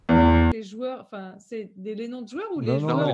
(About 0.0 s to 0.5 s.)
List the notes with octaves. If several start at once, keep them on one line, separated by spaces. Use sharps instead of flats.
E2